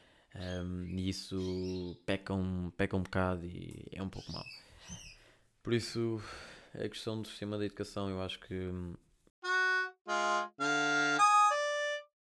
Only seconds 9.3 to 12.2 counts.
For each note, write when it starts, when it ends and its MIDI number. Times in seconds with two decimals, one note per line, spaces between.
9.44 9.84 66
10.08 10.40 56
10.08 10.40 65
10.60 11.15 50
10.60 11.15 77
11.19 11.48 80
11.19 11.48 87
11.51 11.96 74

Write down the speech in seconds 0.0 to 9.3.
um, e isso peca um, peca um bocado e é um pouco mal. Por isso a questão do sistema da educação eu acho que hum,